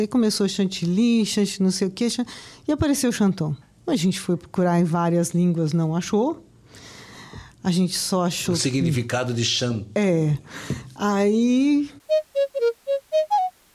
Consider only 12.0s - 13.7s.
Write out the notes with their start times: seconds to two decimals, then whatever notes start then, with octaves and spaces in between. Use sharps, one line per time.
12.10 D#5
12.35 C#5
12.55 C#5
12.60 A#4
12.87 C#5
13.13 D#5
13.31 G#5
13.38 F#5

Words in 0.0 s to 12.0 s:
Aí começou chantilly, chantilly não sei o quê, e apareceu o chanton. A gente foi procurar em várias línguas, não achou. A gente só achou. O significado de chanton. É. Aí.